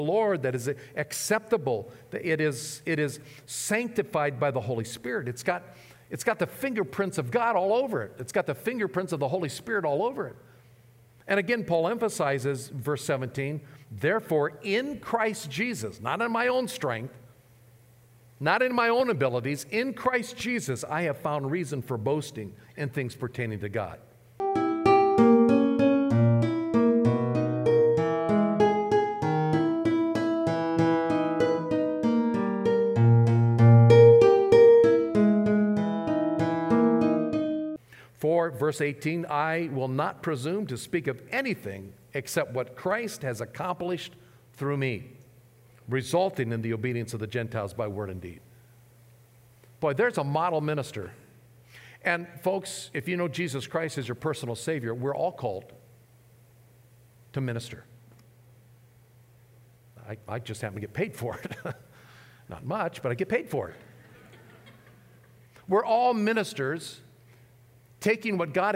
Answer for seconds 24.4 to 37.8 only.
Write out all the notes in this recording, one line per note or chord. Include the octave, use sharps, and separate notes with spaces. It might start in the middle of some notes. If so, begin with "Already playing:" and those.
Already playing: G4
E4
G4
A#3
C#4
C#4
A#2
E4
A#3
B2
D#4
A#4
E3
G#3
G#4
G#4
D#3
E4
E4
E4
E3
E3
D#4
B4
D#4
A#3
G3
A#4
A#2
A#2
A#2
A#4
G4
A#4
E4
G#3
G#3
E3
D#4
E3
A#3
D#4
D#4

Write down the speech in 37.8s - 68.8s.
For, verse 18, I will not presume to speak of anything except what Christ has accomplished through me, resulting in the obedience of the Gentiles by word and deed. Boy, there's a model minister. And, folks, if you know Jesus Christ as your personal Savior, we're all called to minister. I, I just happen to get paid for it. Not much, but I get paid for it. We're all ministers taking what God